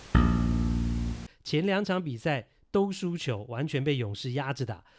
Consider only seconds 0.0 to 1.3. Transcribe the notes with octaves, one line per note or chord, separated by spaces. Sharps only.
A#1 D#2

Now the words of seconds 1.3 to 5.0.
前两场比赛。都输球，完全被勇士压着打。